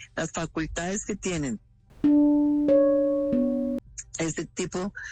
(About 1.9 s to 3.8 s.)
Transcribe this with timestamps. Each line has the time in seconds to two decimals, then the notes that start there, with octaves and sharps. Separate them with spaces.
2.04 D4
2.68 C#5
3.33 B3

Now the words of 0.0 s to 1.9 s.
las facultades que tienen